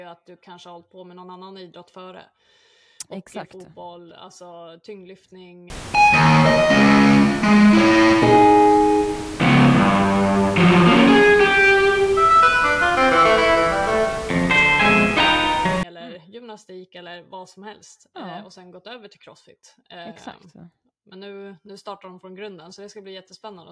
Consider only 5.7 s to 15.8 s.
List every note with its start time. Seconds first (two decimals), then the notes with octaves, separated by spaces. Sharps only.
5.95 G#5
6.13 D#2
6.46 D#5
6.70 G#3 C#4
7.43 G#3
7.73 E4 C#5
8.22 D#4 G#4
9.41 C#2 B3
9.74 E2 G2
10.57 F3 F#3
10.87 A#3 C#4
11.09 G#4
11.40 G4
12.17 E5
12.30 E5
12.43 B4
12.63 D4
12.82 F4
12.97 C4
13.11 E3
13.25 A3
13.37 E4
13.56 E3
13.71 G3
13.87 A3
14.30 F2
14.51 D3 C5
14.79 F2 B2 G#3 E5 G#5
15.17 D#4 F4 B4 G5 G#5 A#5
15.65 F#3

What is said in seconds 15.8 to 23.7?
eller gymnastik eller vad som helst. Ja. Eh, och sen gått över till crossfit. Eh, Exakt. men nu, nu startar de från grunden så det ska bli jättespännande